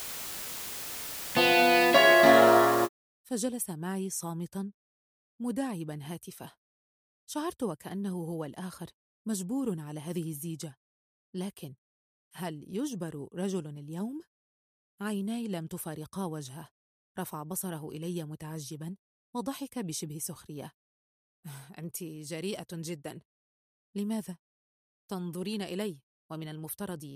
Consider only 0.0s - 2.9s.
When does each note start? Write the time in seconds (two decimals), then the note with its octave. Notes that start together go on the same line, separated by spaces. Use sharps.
1.37 F3 B3
1.94 F4 F#4 G#4 C#5 E5
2.23 A#2 A#3 C#4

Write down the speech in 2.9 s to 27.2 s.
فجلس معي صامتا مداعبا هاتفه. شعرت وكأنه هو الآخر مجبور على هذه الزيجة. لكن هل يجبر رجل اليوم؟ عيناي لم تفارقا وجهه. رفع بصره إلي متعجبا وضحك بشبه سخرية. أنت جريئة جدا. لماذا؟ تنظرين إلي ومن المفترض